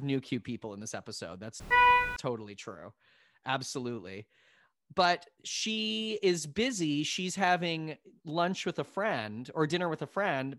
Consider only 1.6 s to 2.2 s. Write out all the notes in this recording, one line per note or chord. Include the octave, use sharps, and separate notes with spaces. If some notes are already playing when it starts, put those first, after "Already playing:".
B4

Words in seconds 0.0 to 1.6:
new cute people in this episode. That's